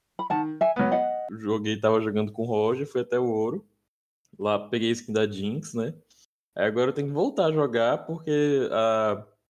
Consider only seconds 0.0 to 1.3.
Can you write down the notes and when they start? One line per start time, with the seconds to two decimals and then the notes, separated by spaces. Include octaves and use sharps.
0.19 B5
0.30 D#3 F#5 A5
0.61 E5 G#5
0.76 F#3 B3
0.92 D#5 F#5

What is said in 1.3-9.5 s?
Joguei, tava jogando com o Roger, fui até o ouro. Lá peguei a skin da Jinx, né? Aí agora eu tenho que voltar a jogar porque a